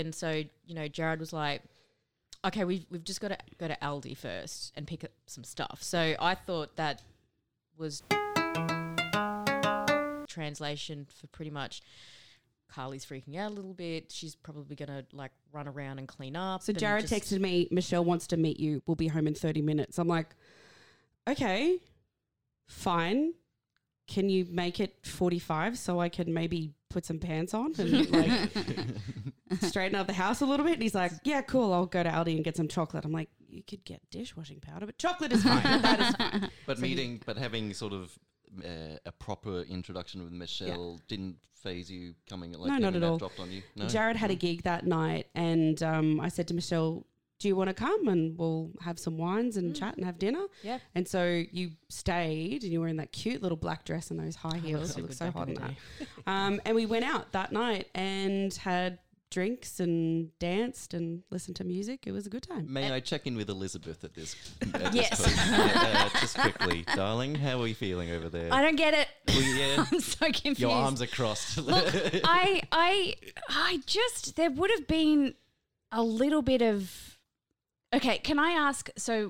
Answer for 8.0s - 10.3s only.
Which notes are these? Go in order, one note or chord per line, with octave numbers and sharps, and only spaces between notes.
G#4
E4
E3
E4
F5
G#3
C#4
G#3
D4